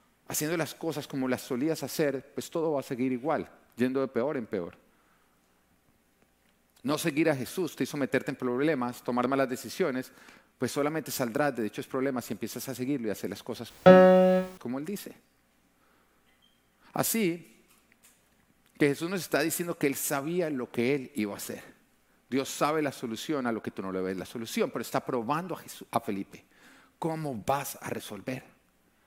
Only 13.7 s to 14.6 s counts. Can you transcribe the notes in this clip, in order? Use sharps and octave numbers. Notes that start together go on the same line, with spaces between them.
F#3